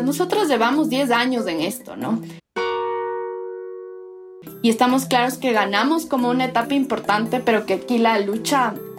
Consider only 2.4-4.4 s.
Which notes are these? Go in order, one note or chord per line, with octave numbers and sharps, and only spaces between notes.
F#4 A#4 A#5 D6